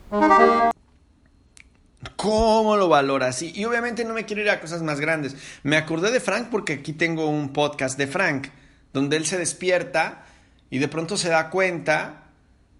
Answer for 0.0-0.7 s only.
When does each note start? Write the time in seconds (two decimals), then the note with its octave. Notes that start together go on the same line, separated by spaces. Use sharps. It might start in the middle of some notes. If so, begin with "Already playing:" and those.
0.12 G#3
0.21 D#4
0.29 G4
0.38 A#3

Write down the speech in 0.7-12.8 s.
¿Cómo lo valoras? Y, y, obviamente no me quiero ir a cosas más grandes. Me acordé de Frank porque aquí tengo un podcast de Frank, donde él se despierta y de pronto se da cuenta